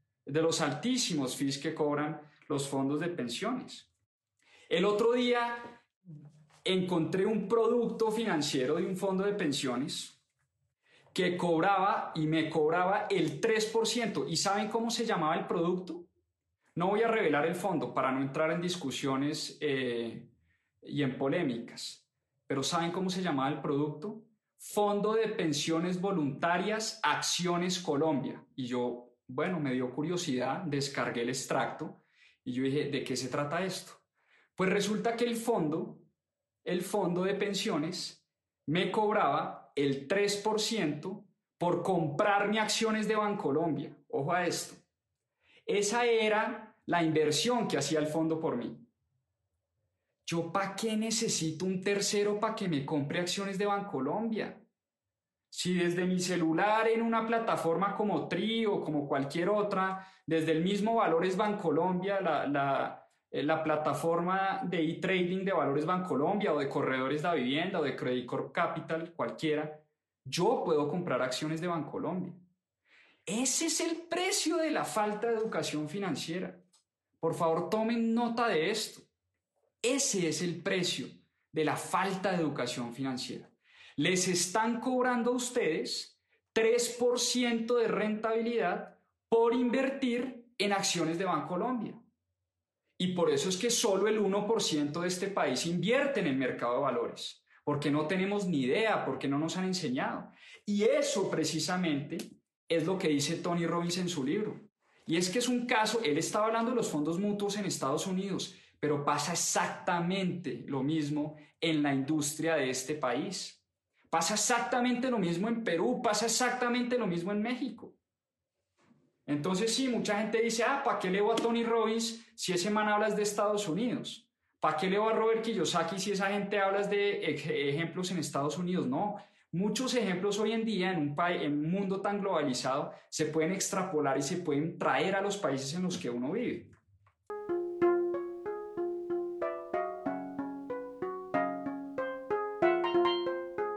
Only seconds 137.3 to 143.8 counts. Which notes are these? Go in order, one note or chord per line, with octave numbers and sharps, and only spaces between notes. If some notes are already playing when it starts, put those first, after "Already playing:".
Already playing: G#4
F4
F4
C#5
G#4
F4
F4
B4 D5 E5
F#4 D#5 F5
C#4 E5 F#5
C#4
B4
F#4
C#4 D#5 F5
C#4
C5
G#4
F4 E5 F#5
A#5 C6
F4
A#5 C6
C5
G#4